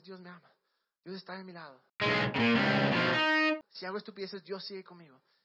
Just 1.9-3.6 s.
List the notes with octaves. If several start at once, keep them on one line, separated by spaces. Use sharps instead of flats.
B1 G#3
A#2 C#3
C#2 G3
B2 F3
D#4